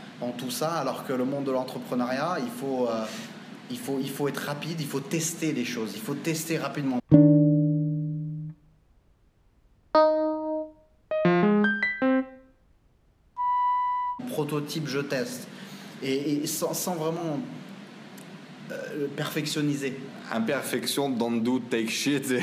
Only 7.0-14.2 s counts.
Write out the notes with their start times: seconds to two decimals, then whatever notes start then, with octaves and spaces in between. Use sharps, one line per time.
7.12 D#3 D4
9.95 D#4
11.11 D#5
11.25 F3
11.43 G#3
11.64 G6
11.83 B6
12.02 C4
13.39 B5